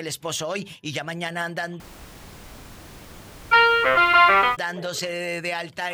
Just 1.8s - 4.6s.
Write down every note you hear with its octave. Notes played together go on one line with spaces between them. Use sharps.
A#4
C3
F4
F4
G3
B3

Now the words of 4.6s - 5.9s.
dándose de, de alta